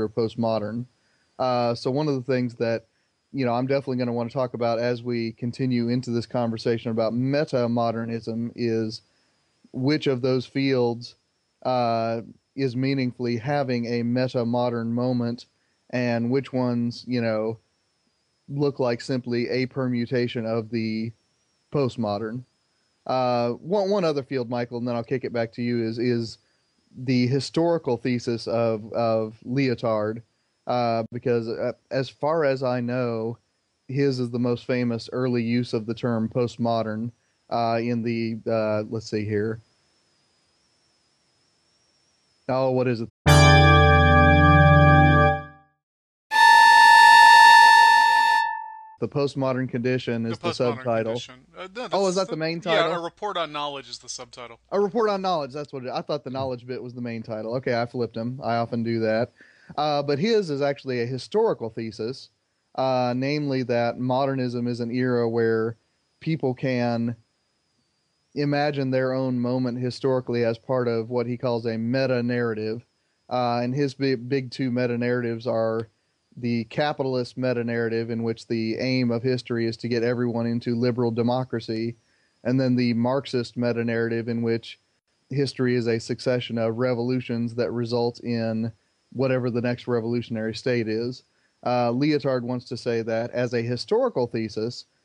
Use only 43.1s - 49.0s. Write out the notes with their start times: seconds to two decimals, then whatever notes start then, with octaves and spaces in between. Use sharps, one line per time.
43.26 E2 D3 D5 G5 D6 G#6
46.33 A5 A#5